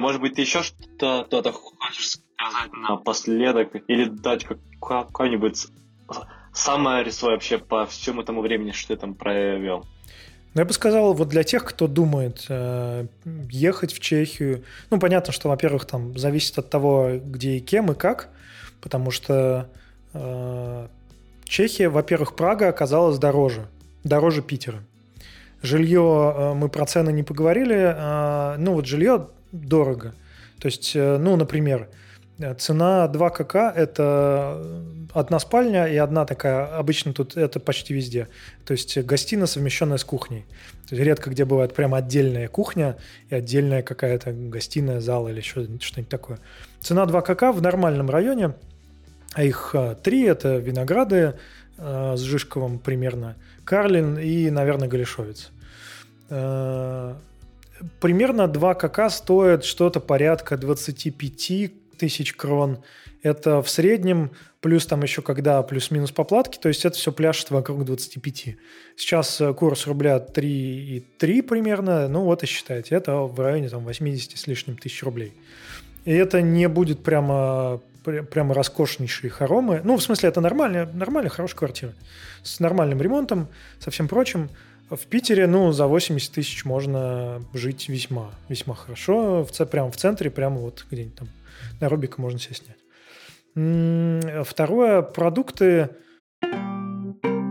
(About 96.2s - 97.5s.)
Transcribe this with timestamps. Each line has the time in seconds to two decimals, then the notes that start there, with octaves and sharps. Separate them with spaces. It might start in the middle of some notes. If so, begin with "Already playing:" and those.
96.43 F4
96.52 A#2 G3 G4
97.24 C3 G3 A#4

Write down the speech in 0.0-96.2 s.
Может быть, ты еще что-то хочешь сказать напоследок или дать какой-нибудь самое свой вообще по всему тому времени, что ты там провел? Ну, я бы сказал, вот для тех, кто думает э, ехать в Чехию, ну, понятно, что, во-первых, там зависит от того, где и кем и как, потому что э, Чехия, во-первых, Прага оказалась дороже, дороже Питера. Жилье, э, мы про цены не поговорили, э, ну вот жилье дорого. То есть, э, ну, например, цена 2 КК– это одна спальня и одна такая, обычно тут это почти везде. То есть гостиная, совмещенная с кухней. То есть редко где бывает прямо отдельная кухня и отдельная какая-то гостиная, зал или что-нибудь такое. Цена 2 КК в нормальном районе, а их три– это Винограды, э, с Жишковым примерно, Карлин и, наверное, Галишовец. Э, примерно 2 КК стоит что-то порядка 25 тысяч крон. Это в среднем, плюс там еще когда плюс-минус поплатки, то есть это все пляшет вокруг 25. Сейчас э, курс рубля 3,3 примерно, ну вот и считайте, это в районе там 80 с лишним тысяч рублей. И это не будет прямо прямо роскошнейшие хоромы. Ну, в смысле, это нормальная, нормальная, хорошая квартира. С нормальным ремонтом, со всем прочим. В Питере, ну, за 80 тысяч можно жить весьма, весьма хорошо. В, прямо в центре, прямо вот где-нибудь там на Рубика можно себе снять. Второе, продукты